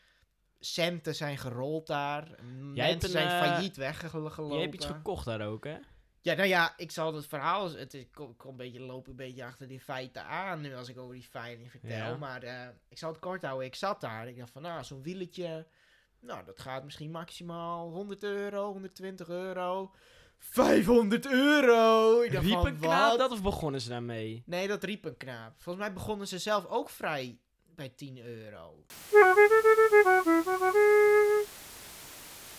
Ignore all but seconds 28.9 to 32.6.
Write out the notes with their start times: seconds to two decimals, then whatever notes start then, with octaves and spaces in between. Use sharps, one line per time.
29.12 G#4
29.21 F#4
29.35 G#4
29.49 A4
29.63 A4
29.76 A4
29.91 G#4
30.04 F#4
30.25 E4
30.45 F#4
30.59 F#4
30.73 G#4